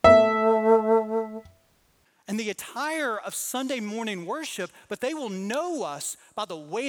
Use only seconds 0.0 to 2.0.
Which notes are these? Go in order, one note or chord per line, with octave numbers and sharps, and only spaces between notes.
A3 E5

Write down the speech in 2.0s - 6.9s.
and the attire of Sunday morning worship, but they will know us by the way